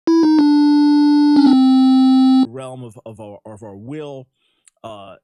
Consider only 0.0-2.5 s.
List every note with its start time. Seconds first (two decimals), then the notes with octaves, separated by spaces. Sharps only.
0.07 E4
0.23 D#4
0.39 D4
1.36 C#4
1.46 C4